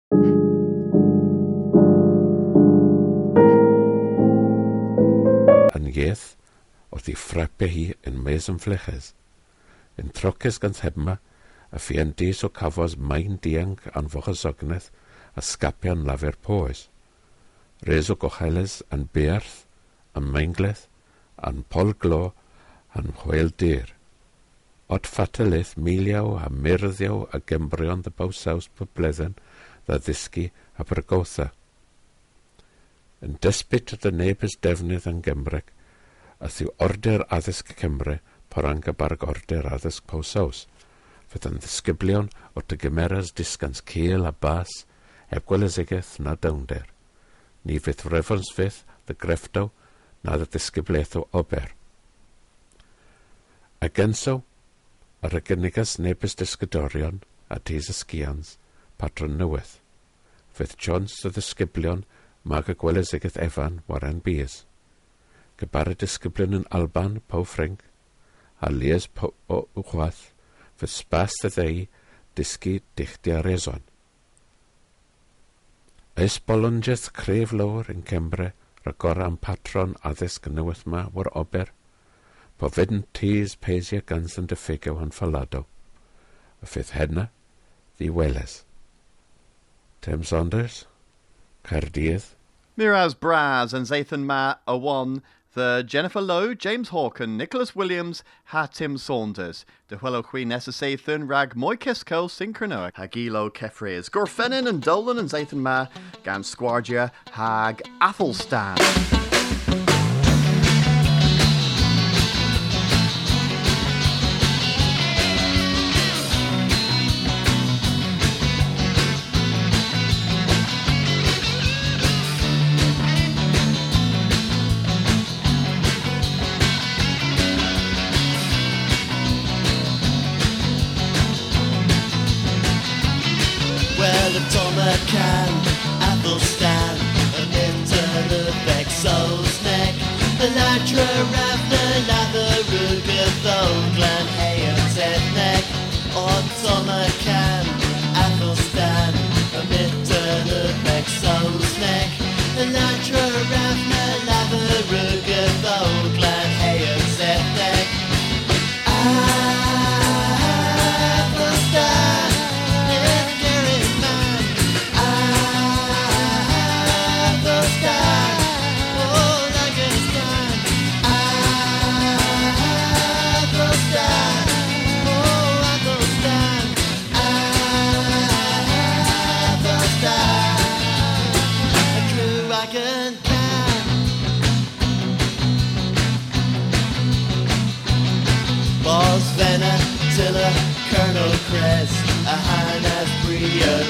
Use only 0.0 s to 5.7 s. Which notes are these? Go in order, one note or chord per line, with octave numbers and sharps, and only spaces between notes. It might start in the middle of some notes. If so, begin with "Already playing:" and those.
G2 D3 F3 G#3 G#4
G2 D3 F3 G#3
G2 D3 F3 G#3
G2 D3 F3 G#3
A2 E3 G#3 C4 A#4
A2 E3 G#3 C4
A2 E3 G#3 C4 B4
C5
C#5
D5